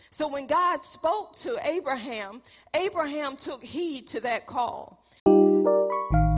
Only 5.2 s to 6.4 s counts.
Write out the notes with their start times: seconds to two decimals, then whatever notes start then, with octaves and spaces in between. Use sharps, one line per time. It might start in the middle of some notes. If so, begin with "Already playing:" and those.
5.26 G3 D#4 F4 G4
5.65 G4 A#4 D5
5.90 B5 C#6
6.11 A1 D#3 F5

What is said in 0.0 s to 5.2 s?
So when God spoke to Abraham, Abraham took heed to that call.